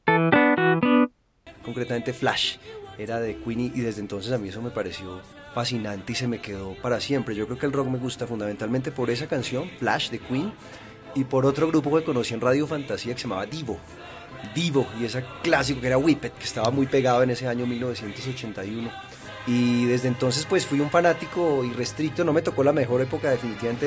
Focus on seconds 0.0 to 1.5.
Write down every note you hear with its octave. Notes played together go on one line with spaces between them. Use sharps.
E3 A4
B3 D4 G4
E3 F#4
B3 D4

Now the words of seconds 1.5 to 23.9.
concretamente Flash era de Queen y, y desde entonces a mí eso me pareció fascinante y se me quedó para siempre. Yo creo que el rock me gusta fundamentalmente por esa canción, Flash de Queen, y por otro grupo que conocí en Radio Fantasía que se llamaba Divo. Divo y ese clásico que era Whippet, que estaba muy pegado en ese año 1981. Y desde entonces pues fui un fanático irrestricto, no me tocó la mejor época definitivamente